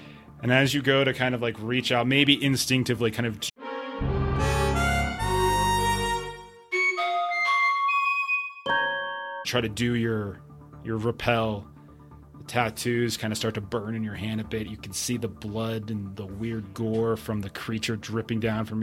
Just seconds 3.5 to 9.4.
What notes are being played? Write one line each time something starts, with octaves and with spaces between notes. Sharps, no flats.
C4 C#4 A#4
F1 C#2 C#3 G#3 G4
C#2 G#2 C#3 C#4 A4
F5 F#5
G1 F#4 C5 A#5
F#4 A#4
F#4 C#7
F5 D#6
C7
C#6
D#7
C#5 A#5 G6 G#6 G7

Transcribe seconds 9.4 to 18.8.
try to do your your repel, the tattoos kind of start to burn in your hand a bit. You can see the blood and the weird gore from the creature dripping down from